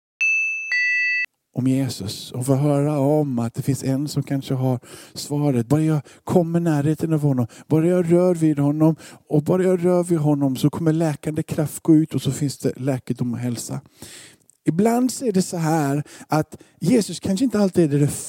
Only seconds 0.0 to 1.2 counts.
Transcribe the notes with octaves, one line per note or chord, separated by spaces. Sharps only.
E7
B6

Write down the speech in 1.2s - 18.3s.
om Jesus och få höra om att det finns en som kanske har svaret. Bara jag kommer närheten av honom, bara jag rör vid honom och bara jag rör vid honom så kommer läkande kraft gå ut och så finns det läkedom och hälsa. Ibland så är det så här att Jesus kanske inte alltid är det